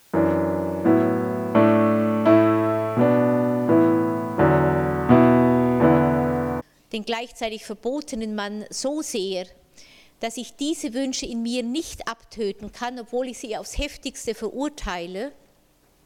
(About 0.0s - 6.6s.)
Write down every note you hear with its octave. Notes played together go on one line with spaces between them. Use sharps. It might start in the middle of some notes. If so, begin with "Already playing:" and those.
F#2 E3 D4
A2 F#3 B3 E4
A2 A3 D4
A2 A3 E4
B2 B3 D4
A2 E3 B3 E4
E2 D3 F#3
B2 B3 E4
E2 D3 B3 E4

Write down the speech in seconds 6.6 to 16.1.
den gleichzeitig verbotenen Mann so sehr, dass ich diese Wünsche in mir nicht abtöten kann, obwohl ich sie aufs heftigste verurteile.